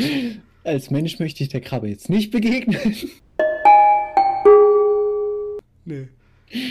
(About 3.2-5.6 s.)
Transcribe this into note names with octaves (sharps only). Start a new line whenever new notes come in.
D#5
G#5
G5
G#4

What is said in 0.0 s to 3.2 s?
als Mensch möchte ich der Krabbe jetzt nicht begegnen.